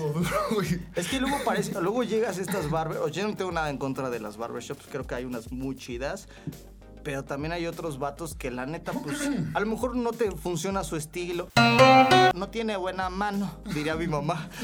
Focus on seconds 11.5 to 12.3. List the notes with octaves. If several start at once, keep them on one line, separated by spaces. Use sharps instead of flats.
A#3
C4
F#4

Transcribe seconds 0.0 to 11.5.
Duro. Es que luego parece, luego llegas a estas barbershops. Yo no tengo nada en contra de las barbershops, creo que hay unas muy chidas. Pero también hay otros vatos que la neta, pues, a lo mejor no te funciona su estilo.